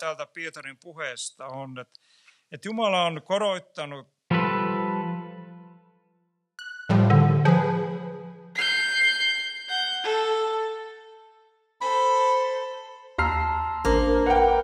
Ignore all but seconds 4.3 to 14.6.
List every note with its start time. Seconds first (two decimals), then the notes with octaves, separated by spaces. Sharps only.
4.31 F3 G3 F4 A4 B4
6.59 F#6
6.89 A2 F3 G3
7.10 D3
7.45 F3 G#4 B4
8.55 G6 C7
9.69 F#5 G6
10.03 A4
11.81 A4 C5 B5
13.18 D#2 A5 A#5 C6 E6 F6 C7
13.85 A1 A#3 D4 C5
14.26 B4 F#5 G5 C#7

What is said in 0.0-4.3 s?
täältä Pietarin puheesta, on, että, että Jumala on koroittanut